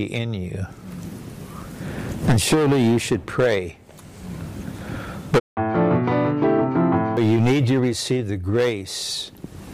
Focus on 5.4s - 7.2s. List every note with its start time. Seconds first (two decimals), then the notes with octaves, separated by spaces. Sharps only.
5.57 A2
5.74 F3 A3 D4
5.91 B2
6.07 B3 D4
6.25 D3
6.41 A3 E4 G4
6.59 C3
6.75 F3 C4 E4
6.92 A2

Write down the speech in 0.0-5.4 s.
in you, then surely you should pray. But